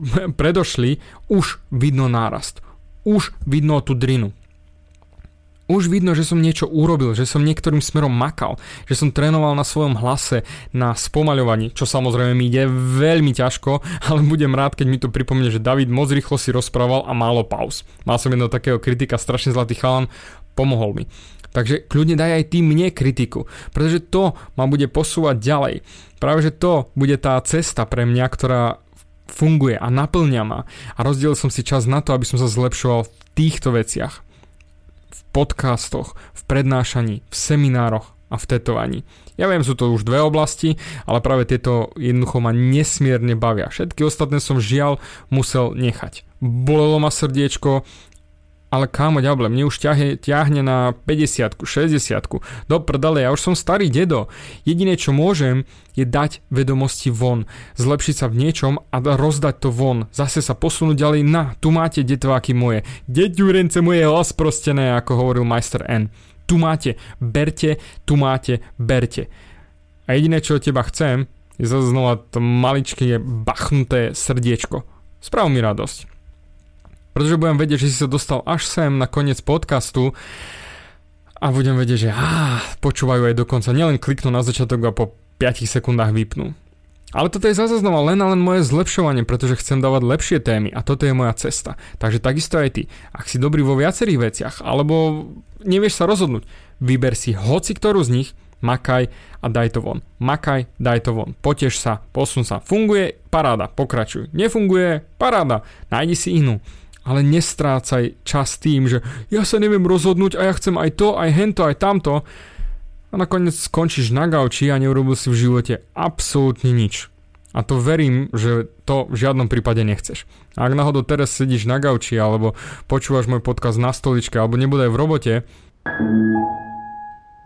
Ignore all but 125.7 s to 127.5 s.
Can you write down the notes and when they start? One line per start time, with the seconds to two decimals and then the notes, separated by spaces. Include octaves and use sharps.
125.86 G#6
125.99 A2
126.35 G#5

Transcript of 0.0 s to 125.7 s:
predošli, už vidno nárast. Už vidno tú drinu. Už vidno, že som niečo urobil, že som niektorým smerom makal, že som trénoval na svojom hlase, na spomaľovaní, čo samozrejme mi ide veľmi ťažko, ale budem rád, keď mi to pripomne, že David moc rýchlo si rozprával a málo pauz. Mal som jedno takého kritika, strašne zlatý chalan, pomohol mi. Takže kľudne daj aj ty mne kritiku, pretože to ma bude posúvať ďalej. Práve že to bude tá cesta pre mňa, ktorá funguje a naplňa ma. A rozdielil som si čas na to, aby som sa zlepšoval v týchto veciach. V podcastoch, v prednášaní, v seminároch a v tetovaní. Ja viem, sú to už dve oblasti, ale práve tieto jednoducho ma nesmierne bavia. Všetky ostatné som žiaľ musel nechať. Bolelo ma srdiečko, ale kámo ďable, mne už ťahne, ťahne na 50 60 Do prdele, ja už som starý dedo. Jediné čo môžem je dať vedomosti von, zlepšiť sa v niečom a rozdať to von. Zase sa posunúť ďalej na, tu máte detváky moje. Deťurence moje rozprostené, ako hovoril majster N. Tu máte, berte, tu máte, berte. A jediné čo od teba chcem je zase znova to maličké bachnuté srdiečko. Sprav mi radosť pretože budem vedieť, že si sa dostal až sem na koniec podcastu a budem vedieť, že á, počúvajú aj dokonca, nielen kliknú na začiatok a po 5 sekundách vypnú. Ale toto je zase znova len a len moje zlepšovanie, pretože chcem dávať lepšie témy a toto je moja cesta. Takže takisto aj ty. Ak si dobrý vo viacerých veciach, alebo nevieš sa rozhodnúť, vyber si hoci ktorú z nich, makaj a daj to von. Makaj, daj to von. Poteš sa, posun sa. Funguje, paráda, pokračuj. Nefunguje, paráda, nájdi si inú ale nestrácaj čas tým, že ja sa neviem rozhodnúť a ja chcem aj to, aj hento, aj tamto a nakoniec skončíš na gauči a neurobil si v živote absolútne nič. A to verím, že to v žiadnom prípade nechceš. A ak náhodou teraz sedíš na gauči alebo počúvaš môj podcast na stoličke alebo nebude aj v robote,